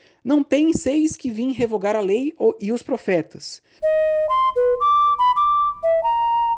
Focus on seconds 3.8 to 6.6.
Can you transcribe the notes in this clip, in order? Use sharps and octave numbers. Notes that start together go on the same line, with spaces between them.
D#5
C6
B4
D6
B5
D6
E5
A#5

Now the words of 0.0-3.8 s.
Não penseis que vim revogar a lei e os profetas.